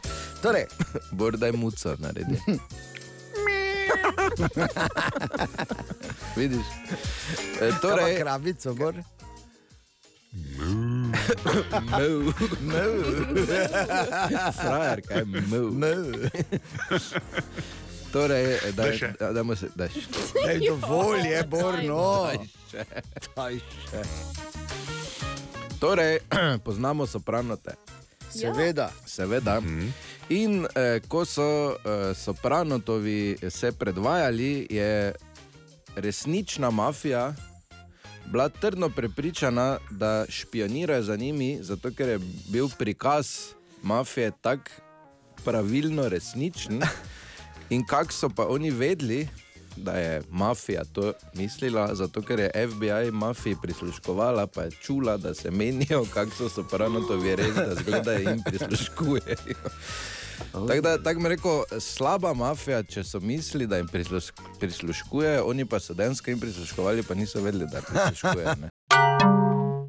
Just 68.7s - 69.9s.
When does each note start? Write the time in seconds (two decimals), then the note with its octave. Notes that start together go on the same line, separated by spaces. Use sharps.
68.91 C#3 G4 F5 A#5 F#6
69.20 G3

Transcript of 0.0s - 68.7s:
Torej, Bor daj muco naredi. Vidiš? E, torej, torej, kravico, bor. Mov. Frajer, kaj je mov. Torej, daj, še. dajmo se, daj še. Daj dovolj je, bor, no. Daj še. Daj še. Torej, poznamo sopranote. Seveda. Seveda. In eh, ko so eh, sopranotovi se predvajali, je resnična mafija bila trdno prepričana, da špionirajo za njimi, zato ker je bil prikaz mafije tako pravilno resničen. In kako so pa oni vedeli, da je mafija to mislila, zato ker je FBI mafiji prisluškovala, pa je čula, da se menijo, kako so sopranotovi res, da zgledajo in prisluškujejo. Tako da, tako mi rekel, slaba mafija, če so mislili, da jim prisluš, prisluškujejo, oni pa so dejansko jim prisluškovali, pa niso vedeli, da prisluškujejo.